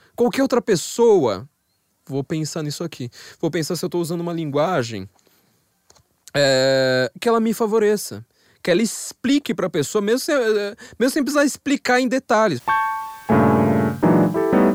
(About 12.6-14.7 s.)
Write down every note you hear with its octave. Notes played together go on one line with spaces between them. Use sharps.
A5 C#6 G6
G2 A#2 C#3 A3 G#5
A#2 E3 F#3 G#3 D4 D#4
E4 G4 A4
G3 A3 B3 D#4 E4 C#5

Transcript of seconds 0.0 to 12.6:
qualquer outra pessoa, vou pensar nisso aqui. Vou pensar se eu estou usando uma linguagem é, que ela me favoreça que ela explique para a pessoa, mesmo sem, eh, mesmo sem precisar explicar em detalhes.